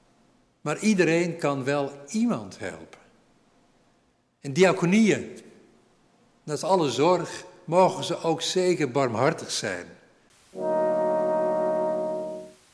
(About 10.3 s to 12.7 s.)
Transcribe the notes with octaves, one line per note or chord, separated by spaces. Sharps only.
D2 F#3 A#3 D#4